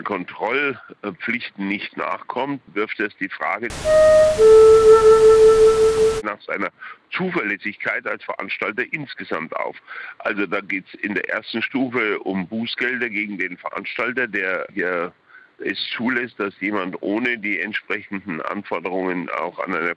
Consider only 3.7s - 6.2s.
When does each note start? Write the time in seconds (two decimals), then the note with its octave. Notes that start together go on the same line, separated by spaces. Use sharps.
3.84 D#5
4.38 A4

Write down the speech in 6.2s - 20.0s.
nach seiner Zuverlässigkeit als Veranstalter insgesamt auf. Also da geht es in der ersten Stufe um Bußgelder gegen den Veranstalter, der hier es zulässt, dass jemand ohne die entsprechenden Anforderungen auch an einer